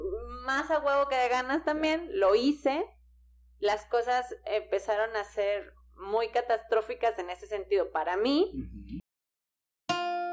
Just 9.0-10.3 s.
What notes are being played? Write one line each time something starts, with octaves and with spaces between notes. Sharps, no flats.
F4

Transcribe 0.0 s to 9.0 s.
más a huevo que de ganas también, lo hice. Las cosas empezaron a ser muy catastróficas en ese sentido para mí,